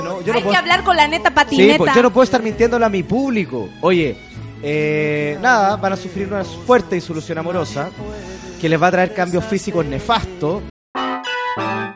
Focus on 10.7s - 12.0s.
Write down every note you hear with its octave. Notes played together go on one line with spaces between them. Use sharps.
C4 F#4 A4 D#5 B5
B4 A5 B5 G#6
A2 G3 G4 G#5 A5 D#6